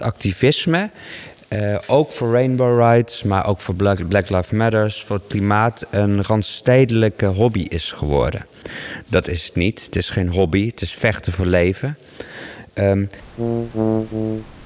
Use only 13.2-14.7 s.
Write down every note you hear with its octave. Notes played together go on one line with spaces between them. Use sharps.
A#2
A2
A2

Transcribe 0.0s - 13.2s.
activisme, uh, ook voor Rainbow Rights, maar ook voor Black, Black Lives Matter, voor het klimaat, een randstedelijke hobby is geworden. Dat is het niet. Het is geen hobby, het is vechten voor leven. Um,